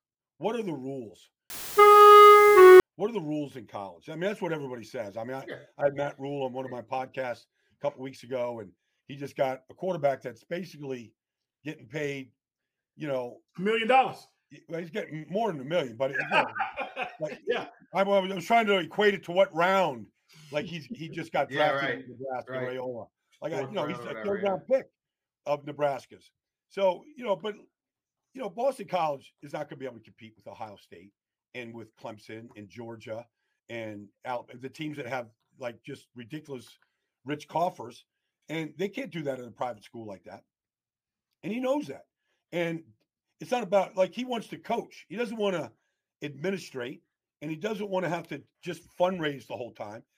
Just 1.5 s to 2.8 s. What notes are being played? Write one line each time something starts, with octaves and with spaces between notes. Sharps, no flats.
G#4
F#4